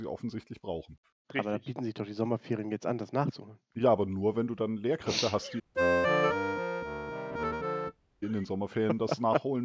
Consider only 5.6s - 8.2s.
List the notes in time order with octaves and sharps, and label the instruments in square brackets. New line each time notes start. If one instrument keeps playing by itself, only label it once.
[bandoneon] F2 C5
D3 F3 D5
A4
G2 A#4
F3
D2
C3 D#3 G3
D#2 A#4
A4
A#4
D3 F3 A4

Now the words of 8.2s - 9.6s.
in den Sommerferien das nachholen